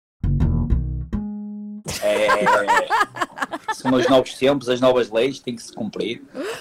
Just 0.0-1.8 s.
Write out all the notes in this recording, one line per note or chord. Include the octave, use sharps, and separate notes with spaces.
F#1
E1 D#2
B1 D#3
G#3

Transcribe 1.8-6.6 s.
É... São os novos tempos, as novas leis, tem que se cumprir.